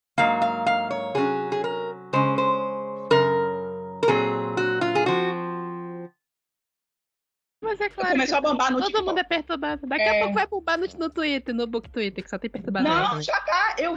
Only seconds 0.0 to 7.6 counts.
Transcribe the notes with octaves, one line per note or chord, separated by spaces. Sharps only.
G#2 F#3 A#3 F5
F5
F5
C#5
C3 F#3 C#4 G#4
G#4
A#4
C#3 G#3 C#4 C5
C5
F#2 C#3 A#4
A#4
A#2 F#3 C4 G#4
F#4
F4
G#4
F3 C4 F#4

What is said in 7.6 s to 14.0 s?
mas é claro. Começou a bombar no Todo TikTok. mundo é perturbado. Daqui é... a pouco vai bombar no, no Twitter, no book Twitter, que só tem perturbação. Não, também. já tá. Eu